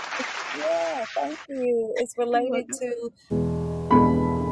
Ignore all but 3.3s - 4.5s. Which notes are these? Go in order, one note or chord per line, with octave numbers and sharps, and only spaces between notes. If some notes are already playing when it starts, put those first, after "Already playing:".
Already playing: E2 B2 G#3
E2 B2 G#3 B5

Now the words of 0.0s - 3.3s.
yeah, thank you. It's related to